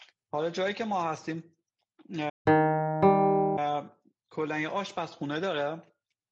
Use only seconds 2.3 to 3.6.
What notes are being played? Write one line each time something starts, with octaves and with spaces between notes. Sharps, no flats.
D#3
G3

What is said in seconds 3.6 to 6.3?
کلا یه آشپزخونه داره.